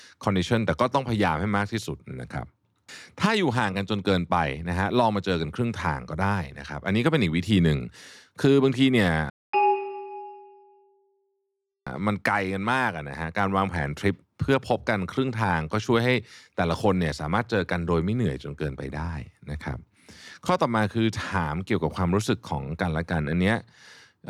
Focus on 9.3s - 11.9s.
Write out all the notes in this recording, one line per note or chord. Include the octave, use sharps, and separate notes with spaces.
G4 G#5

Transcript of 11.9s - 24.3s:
มันไกลกันมากนะฮะการวางแผนทริปเพื่อพบกันครึ่งทางก็ช่วยให้แต่ละคนเนี่ยสามารถเจอกันโดยไม่เหนื่อยจนเกินไปได้นะครับข้อต่อมาคือถามเกี่ยวกับความรู้สึกของกันและกันอันเนี้ย